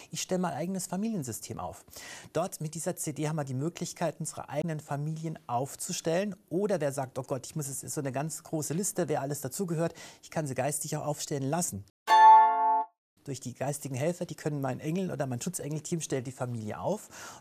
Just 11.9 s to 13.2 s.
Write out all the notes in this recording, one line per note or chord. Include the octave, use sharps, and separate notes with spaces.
A3 C#4 F4 A5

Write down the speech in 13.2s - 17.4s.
Durch die geistigen Helfer, die können mein Engel oder mein Schutzengelteam stellt die Familie auf.